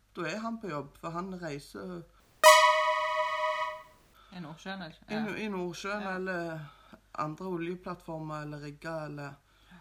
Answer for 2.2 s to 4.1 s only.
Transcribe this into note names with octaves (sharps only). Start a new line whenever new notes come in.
D#5 B5 C#6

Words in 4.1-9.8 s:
I Nordsjøen, i, eller? i Nordsjøen Ja. eller andre oljeplattformer eller rigger eller